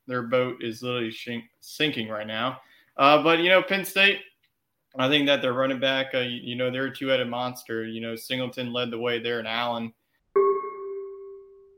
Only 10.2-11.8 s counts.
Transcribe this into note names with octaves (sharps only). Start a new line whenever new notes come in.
G4